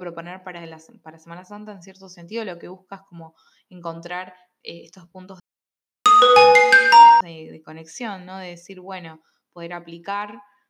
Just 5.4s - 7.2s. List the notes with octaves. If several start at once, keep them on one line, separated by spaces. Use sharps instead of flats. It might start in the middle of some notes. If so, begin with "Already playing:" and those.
D#6
B4
G#5
C7
G6
A#5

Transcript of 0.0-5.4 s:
proponer para, para Semana Santa, en cierto sentido, lo que busca es como encontrar eh, estos puntos